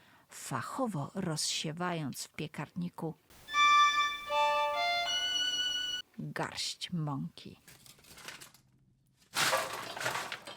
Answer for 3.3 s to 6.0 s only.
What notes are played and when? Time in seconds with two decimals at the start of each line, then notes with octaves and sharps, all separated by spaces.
3.50 D6 A6
4.28 D5 A5
4.75 F5
5.09 F#6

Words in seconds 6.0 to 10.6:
garść mąki.